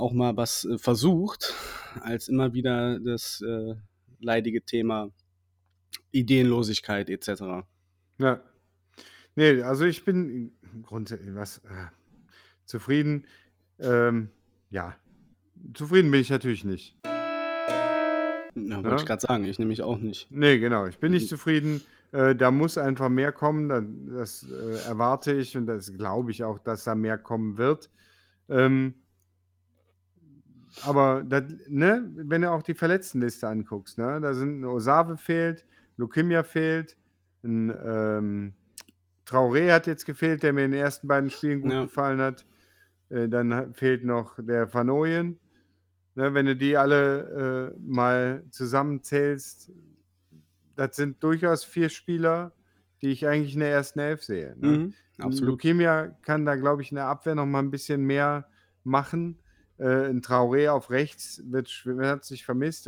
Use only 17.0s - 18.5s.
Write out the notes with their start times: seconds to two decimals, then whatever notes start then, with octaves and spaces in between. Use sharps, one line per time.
17.04 D4 E4
17.68 D#4 C#5 D#5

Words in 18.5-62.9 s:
Ja, wollte Ja. ich gerade sagen, ich nämlich auch nicht. Nee, genau, ich bin nicht Mhm. zufrieden. Äh, da muss einfach mehr kommen. Da, das äh, erwarte ich und das glaube ich auch, dass da mehr kommen wird. Ähm, aber das, ne, wenn du auch die Verletztenliste anguckst, ne, da sind ein Osave fehlt, Lukimia fehlt, ein ähm, Traoré hat jetzt gefehlt, der mir in den ersten beiden Spielen gut Ja. gefallen hat. Äh, dann fehlt noch der Van Ooyen. Ne, wenn du die alle äh, mal zusammenzählst, das sind durchaus vier Spieler, die ich eigentlich in der ersten Elf sehe. Ne? Mhm, absolut. Lukemia kann da, glaube ich, in der Abwehr noch mal ein bisschen mehr machen. Äh, ein Traoré auf rechts wird, hat sich vermisst.